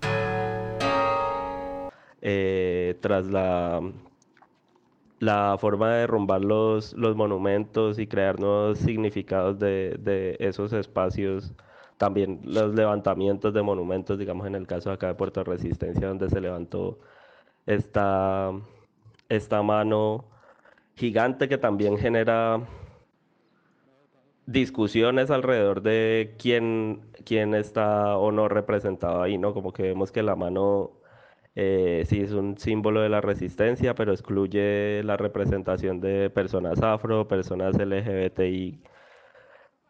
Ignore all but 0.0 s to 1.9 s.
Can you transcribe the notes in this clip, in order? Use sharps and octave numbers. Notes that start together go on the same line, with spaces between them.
A2 F#3 G#5
A#3 C#4 G4 G#4 A#5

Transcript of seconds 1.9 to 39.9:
eh, tras la, la forma de derrumbar los, los monumentos y crear nuevos significados de, de esos espacios también los levantamientos de monumentos, digamos en el caso acá de Puerto Resistencia, donde se levantó esta, esta mano gigante que también genera discusiones alrededor de quién, quién está o no representado ahí, ¿no? Como que vemos que la mano eh, sí es un símbolo de la resistencia, pero excluye la representación de personas afro, personas LGBTIQ+,